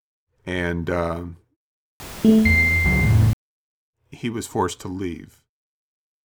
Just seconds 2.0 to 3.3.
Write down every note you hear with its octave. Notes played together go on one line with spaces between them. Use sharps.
A3
E2 C7
C#2 D#3 F#3
F1 C#2 A2